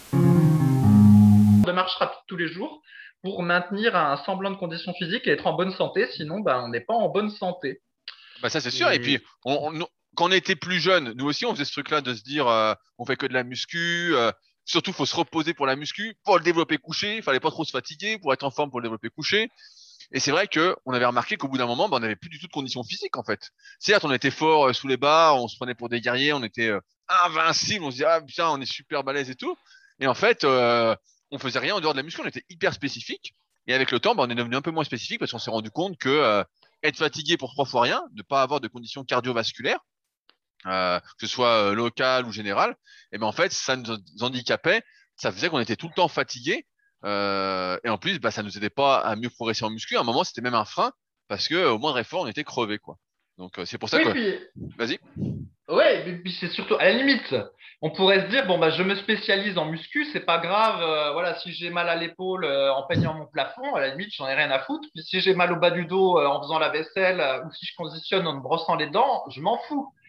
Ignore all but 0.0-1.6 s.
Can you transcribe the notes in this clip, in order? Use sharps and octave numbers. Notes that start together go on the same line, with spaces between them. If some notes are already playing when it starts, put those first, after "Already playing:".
C#3 F3
C#3
D#3
C3
G#2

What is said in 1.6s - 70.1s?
de marche rapide tous les jours pour maintenir un semblant de condition physique et être en bonne santé. Sinon, ben, on n'est pas en bonne santé. Bah ça c'est sûr. Et Et- puis, on, on- quand on était plus jeune, nous aussi on faisait ce truc-là de se dire, euh, on fait que de la muscu. euh, surtout, faut se reposer pour la muscu, pour le développer couché. Il fallait pas trop se fatiguer pour être en forme pour le développer couché. Et c'est vrai que on avait remarqué qu'au bout d'un moment, bah, on n'avait plus du tout de conditions physiques en fait. Certes, on était fort euh, sous les barres, on se prenait pour des guerriers, on était euh, invincible, on se disait ah putain, on est super balèze et tout. Et en fait, euh, on faisait rien en dehors de la muscu, on était hyper spécifique. Et avec le temps, bah, on est devenu un peu moins spécifique parce qu'on s'est rendu compte que euh, être fatigué pour trois fois rien, ne pas avoir de conditions cardiovasculaires, euh, que ce soit euh, local ou général, et ben en fait, ça nous handicapait, ça faisait qu'on était tout le temps fatigué, euh, et en plus, bah, ça nous aidait pas à mieux progresser en muscu. À un moment, c'était même un frein parce que au moindre effort, on était crevé, quoi. Donc euh, c'est pour ça Oui, que, vas-y. ouais, mais puis c'est surtout à la limite. On pourrait se dire bon bah je me spécialise en muscu, c'est pas grave. euh, voilà, si j'ai mal à l'épaule en peignant mon plafond, à la limite j'en ai rien à foutre. Puis si j'ai mal au bas du dos en faisant la vaisselle ou si je conditionne en me brossant les dents, je m'en fous.